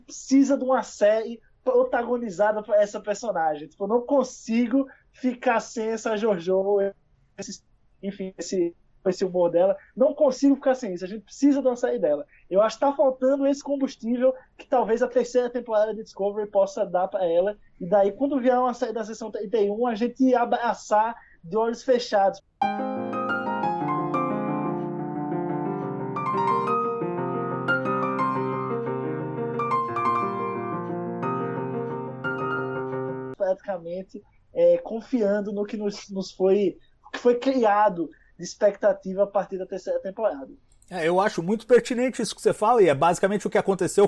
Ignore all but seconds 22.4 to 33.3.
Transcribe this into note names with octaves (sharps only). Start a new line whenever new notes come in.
G#3 G5
C4
A#2
C4 D#6
C4 F6
G#3 A#5
F3 G#5
D3
C6
F3
C4 D6
G#3
D3
F3
D3
D3
D3
F3
D3
G3
C3
C3
C3 D6
C6
G3 A#5
C6
A#3
A#3 D#6
A#3
F3
C3
A#3
C3
C4 F6
G3 D#6
C3 D6
C3 C6
C3
C3
A#3
C3
D#3
C3
A#3
A#3
D6
A#3 C6
A#2
D6
A#2 C6
D6
G3
A#3
A#2
F3
F3
A#3
C3 D#6
A#3
C3
A#3
C3
C3
C3 F6
C3 D#6
F6
C3
C3
C3
C3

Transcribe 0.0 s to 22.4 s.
precisa de uma série protagonizada por essa personagem. Tipo, eu não consigo ficar sem essa JoJo, esse, enfim, esse esse humor dela. Não consigo ficar sem isso. A gente precisa uma série dela. Eu acho que tá faltando esse combustível que talvez a terceira temporada de Discovery possa dar para ela. E daí, quando vier uma série da sessão 31, a gente abraçar de olhos fechados,